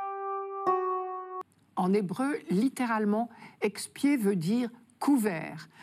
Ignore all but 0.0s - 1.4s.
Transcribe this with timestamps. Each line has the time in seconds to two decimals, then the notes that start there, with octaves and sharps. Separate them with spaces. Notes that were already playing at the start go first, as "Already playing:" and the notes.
Already playing: G4
0.67 F#4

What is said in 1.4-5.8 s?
En hébreu, littéralement, expié veut dire couvert,